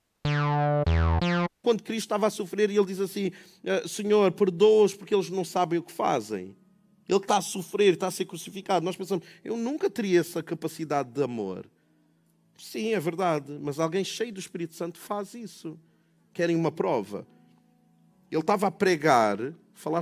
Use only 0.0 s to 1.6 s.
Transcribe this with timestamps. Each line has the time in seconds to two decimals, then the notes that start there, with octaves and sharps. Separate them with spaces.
0.25 D3
0.86 E2
1.21 F3